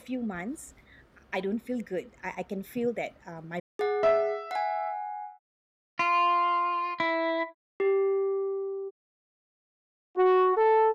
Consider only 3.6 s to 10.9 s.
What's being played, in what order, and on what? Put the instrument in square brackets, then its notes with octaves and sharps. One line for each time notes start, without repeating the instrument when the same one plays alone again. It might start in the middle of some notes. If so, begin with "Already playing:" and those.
[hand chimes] G#4 F#5
[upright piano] E5
[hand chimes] F#5 G#5
[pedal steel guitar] F4
E4
[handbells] G4
[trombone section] F#4
A4